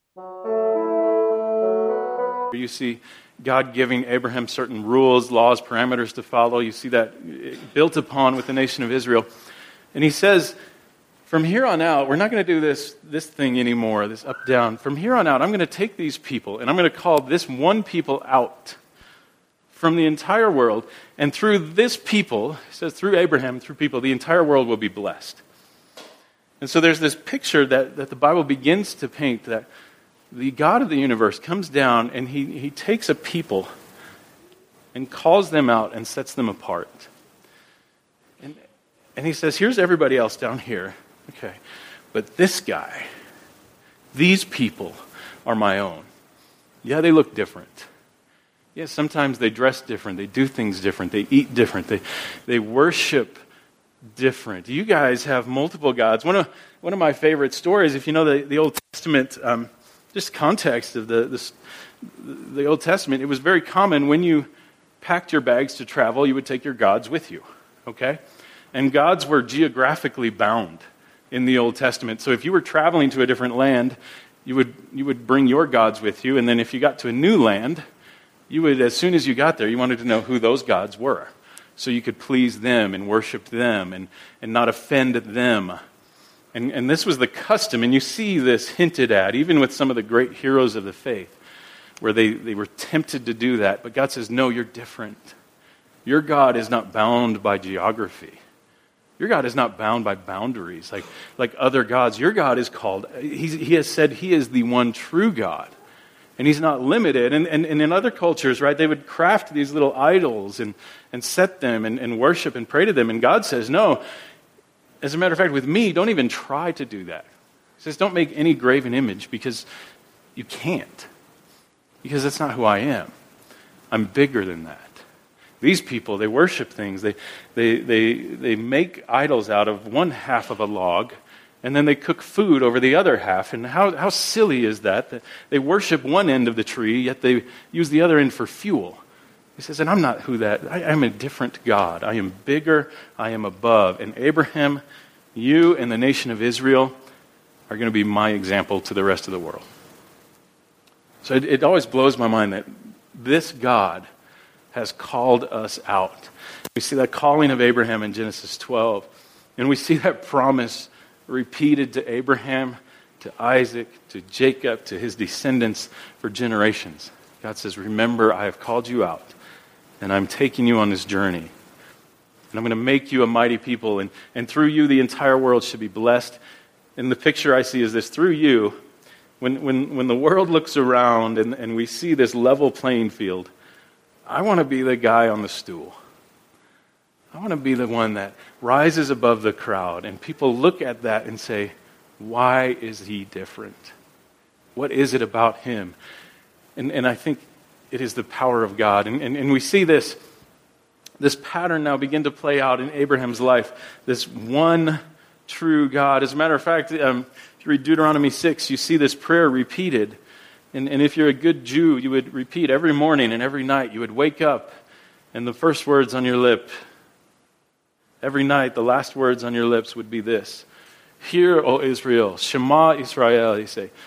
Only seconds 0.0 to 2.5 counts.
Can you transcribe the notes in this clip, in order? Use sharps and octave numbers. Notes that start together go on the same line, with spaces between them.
F#3
A3
E4
A3
A3
F#3
B3
B3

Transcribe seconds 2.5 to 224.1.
You see God giving Abraham certain rules, laws, parameters to follow. You see that built upon with the nation of Israel. And he says, from here on out, we're not going to do this, this thing anymore, this up down. From here on out, I'm going to take these people and I'm going to call this one people out from the entire world. And through this people, he says, through Abraham, through people, the entire world will be blessed. And so there's this picture that, that the Bible begins to paint that the God of the universe comes down and he, he takes a people and calls them out and sets them apart. And, and he says, Here's everybody else down here. Okay. But this guy, these people are my own. Yeah, they look different. Yeah, sometimes they dress different. They do things different. They eat different. They, they worship different. You guys have multiple gods. One of, one of my favorite stories, if you know the, the Old Testament, um, just context of the, the, the Old Testament, it was very common when you packed your bags to travel, you would take your gods with you. Okay? And gods were geographically bound in the Old Testament. So if you were traveling to a different land, you would, you would bring your gods with you. And then if you got to a new land, you would, as soon as you got there, you wanted to know who those gods were so you could please them and worship them and, and not offend them. And, and this was the custom, and you see this hinted at, even with some of the great heroes of the faith, where they, they were tempted to do that. But God says, No, you're different. Your God is not bound by geography. Your God is not bound by boundaries like, like other gods. Your God is called, he has said he is the one true God and he's not limited. And, and, and, in other cultures, right, they would craft these little idols and, and set them and, and worship and pray to them. And God says, no. As a matter of fact, with me, don't even try to do that. He says, don't make any graven image because you can't. Because that's not who I am. I'm bigger than that. These people, they worship things. They, they, they, they make idols out of one half of a log and then they cook food over the other half. And how, how silly is that? That they worship one end of the tree, yet they use the other end for fuel. He says, and I'm not who that, I, am a different God. I am bigger, I am above. And Abraham, you and the nation of Israel are going to be my example to the rest of the world. So it, it always blows my mind that this God has called us out. We see that calling of Abraham in Genesis 12, and we see that promise repeated to Abraham, to Isaac, to Jacob, to his descendants for generations. God says, Remember, I have called you out, and I'm taking you on this journey. And I'm going to make you a mighty people, and, and through you, the entire world should be blessed. And the picture I see is this through you, when, when, when the world looks around and, and we see this level playing field, I want to be the guy on the stool. I want to be the one that rises above the crowd, and people look at that and say, Why is he different? What is it about him? And, and I think it is the power of God. And, and, and we see this, this pattern now begin to play out in Abraham's life. This one true God. As a matter of fact, um, if you read Deuteronomy 6, you see this prayer repeated. And, and if you're a good Jew, you would repeat every morning and every night. You would wake up, and the first words on your lip, every night, the last words on your lips would be this Hear, O Israel, Shema Israel, you say.